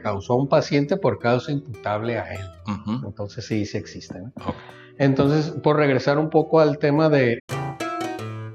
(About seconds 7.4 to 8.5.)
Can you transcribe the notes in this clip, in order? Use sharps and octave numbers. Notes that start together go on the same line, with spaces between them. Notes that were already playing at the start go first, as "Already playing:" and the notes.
E2 C#3 G4
E4 F4 E5
D#4 F#4
A2